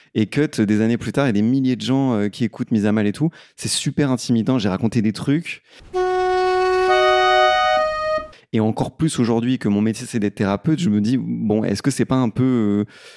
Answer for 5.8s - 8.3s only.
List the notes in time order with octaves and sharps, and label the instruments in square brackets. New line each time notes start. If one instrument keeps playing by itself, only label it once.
[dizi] F#4
[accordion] D#5 [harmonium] F#5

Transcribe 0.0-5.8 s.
Et cut des années plus tard, il y a des milliers de gens euh, qui écoutent Mise à mal et tout. C'est super intimidant. J'ai raconté des trucs